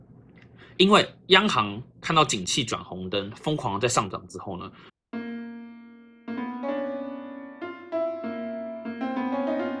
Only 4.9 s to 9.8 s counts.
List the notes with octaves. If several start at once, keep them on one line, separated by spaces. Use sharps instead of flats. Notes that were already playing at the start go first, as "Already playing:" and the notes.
A#3
A#3
B3
C#4
D4
F4
E4
A#3
A#3
C4
B3
C#4
D#4
F4